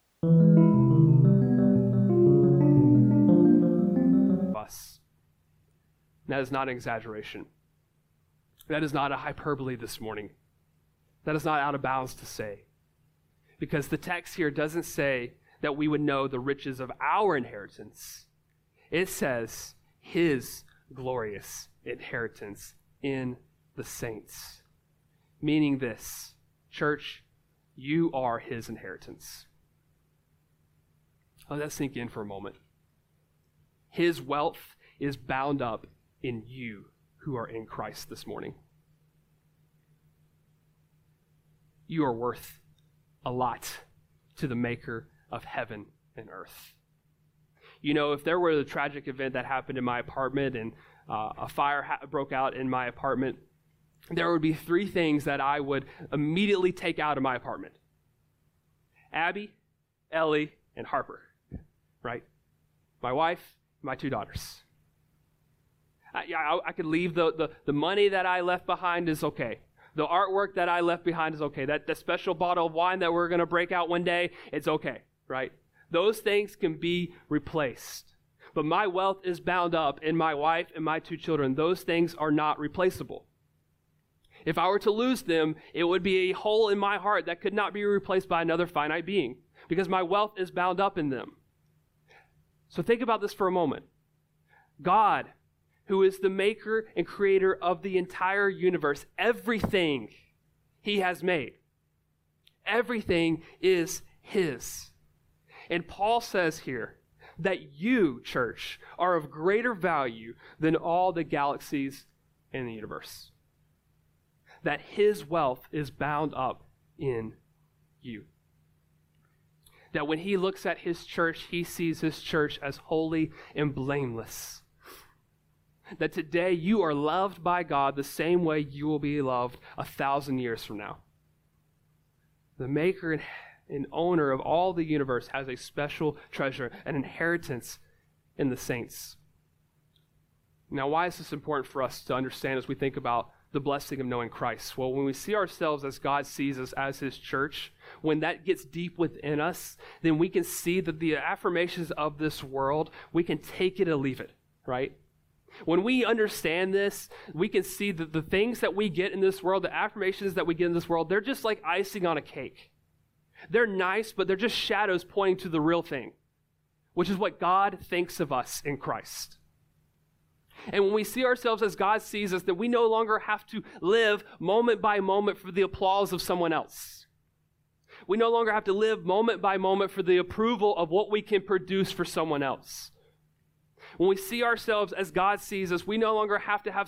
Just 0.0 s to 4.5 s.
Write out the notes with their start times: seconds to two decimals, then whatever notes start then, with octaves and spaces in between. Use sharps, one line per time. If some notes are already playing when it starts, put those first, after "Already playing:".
0.23 E3
0.40 G#3
0.57 E4
0.74 C3
0.91 D#3
1.08 C3
1.25 G3
1.42 B3
1.59 G3
1.75 B2
1.93 G3
2.10 F4
2.26 C#3
2.43 F#3
2.61 D4
2.77 B2
2.95 G#3
3.11 D4
3.28 F3
3.45 A#3
3.62 F3
3.79 G3
3.96 C4
4.13 G3
4.30 F#3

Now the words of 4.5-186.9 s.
us. And that is not an exaggeration. That is not a hyperbole this morning. That is not out of bounds to say because the text here doesn't say that we would know the riches of our inheritance. It says his glorious inheritance in the saints. Meaning this, church, you are his inheritance. Let that sink in for a moment. His wealth is bound up in you who are in Christ this morning. You are worth a lot to the maker of heaven and earth. You know, if there were a tragic event that happened in my apartment and uh, a fire ha- broke out in my apartment, there would be three things that I would immediately take out of my apartment Abby, Ellie, and Harper, right? My wife, my two daughters. I, I, I could leave the, the, the money that I left behind is okay. The artwork that I left behind is okay. That the special bottle of wine that we're going to break out one day, it's okay, right? Those things can be replaced. But my wealth is bound up in my wife and my two children. Those things are not replaceable. If I were to lose them, it would be a hole in my heart that could not be replaced by another finite being because my wealth is bound up in them. So think about this for a moment. God, who is the maker and creator of the entire universe, everything he has made, everything is his. And Paul says here that you, church, are of greater value than all the galaxies in the universe. That his wealth is bound up in you. That when he looks at his church, he sees his church as holy and blameless. That today you are loved by God the same way you will be loved a thousand years from now. The maker and owner of all the universe has a special treasure, an inheritance in the saints. Now, why is this important for us to understand as we think about the blessing of knowing Christ? Well, when we see ourselves as God sees us as His church, when that gets deep within us, then we can see that the affirmations of this world, we can take it or leave it, right? When we understand this, we can see that the things that we get in this world, the affirmations that we get in this world, they're just like icing on a cake. They're nice, but they're just shadows pointing to the real thing, which is what God thinks of us in Christ. And when we see ourselves as God sees us, then we no longer have to live moment by moment for the applause of someone else. We no longer have to live moment by moment for the approval of what we can produce for someone else. When we see ourselves as God sees us, we no longer have to have